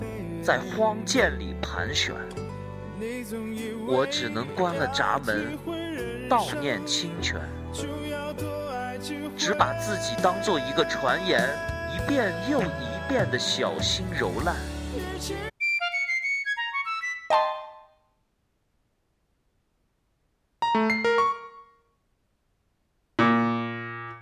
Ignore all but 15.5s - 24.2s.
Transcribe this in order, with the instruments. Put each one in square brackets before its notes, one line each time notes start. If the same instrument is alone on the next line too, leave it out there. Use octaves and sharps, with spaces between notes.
[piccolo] D7
F5
C#7
C7
C#7
G#6
A#5
C#6
E6
B6
[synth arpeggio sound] D#5 G5 A5 C6
[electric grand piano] A#5
A3
C7
A#4
C#6
[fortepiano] A#2